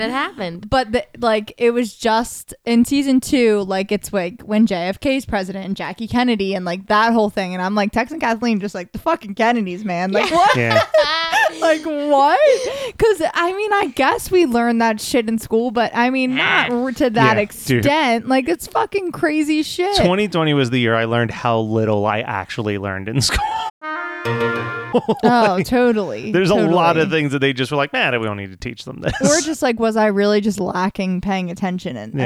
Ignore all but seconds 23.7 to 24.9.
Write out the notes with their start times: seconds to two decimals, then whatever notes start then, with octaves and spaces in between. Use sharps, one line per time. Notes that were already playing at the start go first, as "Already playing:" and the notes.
23.83 D#4
23.96 F4
24.25 A#2
24.40 A#2
24.56 G#2